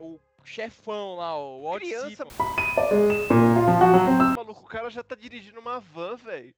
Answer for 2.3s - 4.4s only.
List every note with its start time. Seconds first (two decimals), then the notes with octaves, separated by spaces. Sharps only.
2.40 B5
2.58 D#7
2.77 D5
2.91 G#3
3.10 E7
3.30 A#2
3.56 F4
3.67 F3
3.81 F#4
3.94 F#3
4.06 C4
4.20 E6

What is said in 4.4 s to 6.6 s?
maluco, o cara já tá dirigindo uma van, velho.